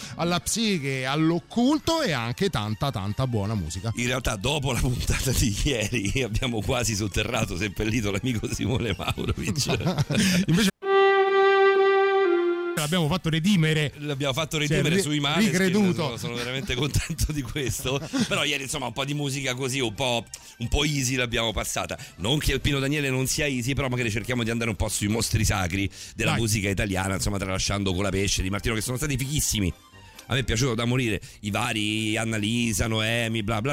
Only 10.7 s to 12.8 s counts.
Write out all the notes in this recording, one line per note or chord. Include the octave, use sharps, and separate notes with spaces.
G4
G4
G4
F4